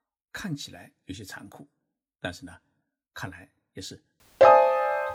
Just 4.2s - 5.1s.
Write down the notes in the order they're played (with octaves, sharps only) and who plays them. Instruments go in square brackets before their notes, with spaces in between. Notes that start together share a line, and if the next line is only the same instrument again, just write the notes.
[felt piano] C5 D5 E5 G#5 A5 D#6